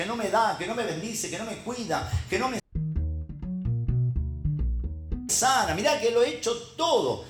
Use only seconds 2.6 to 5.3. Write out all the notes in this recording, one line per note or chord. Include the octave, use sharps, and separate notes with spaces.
D#3
D#2
D3
F#3
A#2
B2
D2
D3
A#1
D#2
B3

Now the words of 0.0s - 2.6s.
Que no me da, que no me bendice, que no me cuida, que no me